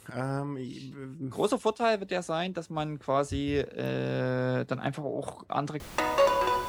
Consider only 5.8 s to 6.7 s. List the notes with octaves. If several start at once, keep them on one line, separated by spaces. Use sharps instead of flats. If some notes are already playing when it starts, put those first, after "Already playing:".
B3 D#4
G#3 C#5
B4
B2
B4